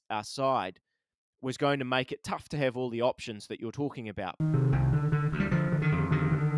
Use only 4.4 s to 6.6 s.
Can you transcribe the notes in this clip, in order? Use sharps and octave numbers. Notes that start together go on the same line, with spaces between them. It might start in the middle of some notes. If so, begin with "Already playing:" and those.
Already playing: D#3
C3
C2
D3
D3
D2
G3
D3 F3
D3
D#3
F2
D3 D#3
D3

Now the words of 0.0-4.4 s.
our side was going to make it tough to have all the options that you're talking about.